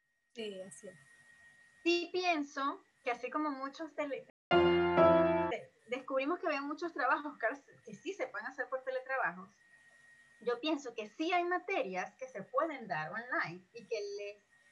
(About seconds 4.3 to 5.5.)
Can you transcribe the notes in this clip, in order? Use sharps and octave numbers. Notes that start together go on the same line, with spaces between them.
F2 F4 F5
F2 E4 E5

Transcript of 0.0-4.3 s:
Sí, así es. Sí pienso que así como muchos,